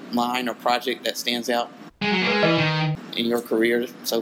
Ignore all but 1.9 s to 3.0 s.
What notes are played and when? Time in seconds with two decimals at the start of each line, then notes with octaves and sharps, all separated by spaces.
2.02 G#3
2.12 F#3
2.22 A#3
2.27 G#3 B4
2.43 E3 B4 D#5
2.58 D#3